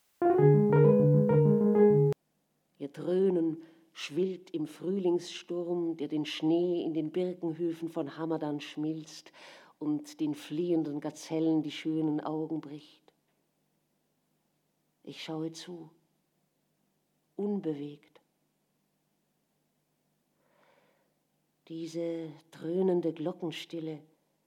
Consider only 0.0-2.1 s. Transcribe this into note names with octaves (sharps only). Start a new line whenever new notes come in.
F4
F#4
D3 G#4
G#3
D3 A#4
G#3 B4
D3
G#3
D3 A#4
G#3
G#3
G#3 G#4
D3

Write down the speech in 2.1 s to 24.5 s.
Ihr Dröhnen schwillt im Frühlingssturm, der den Schnee in den Birkenhöfen von Hamadan schmilzt und den fliehenden Gazellen die schönen Augen bricht. Ich schaue zu, unbewegt. Diese dröhnende Glockenstille